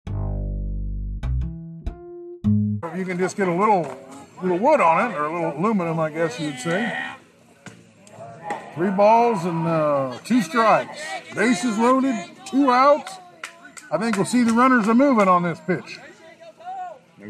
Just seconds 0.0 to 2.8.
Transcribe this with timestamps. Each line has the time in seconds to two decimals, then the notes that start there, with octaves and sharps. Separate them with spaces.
0.07 G1
1.23 B1
1.41 E3
1.86 F4
2.44 G#2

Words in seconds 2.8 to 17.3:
if you can just get a little, little wood on it, or a little aluminum, I guess you would say. Three balls and uh, two strikes. Bases loaded, two outs. I think we'll see the runners are moving on this pitch. no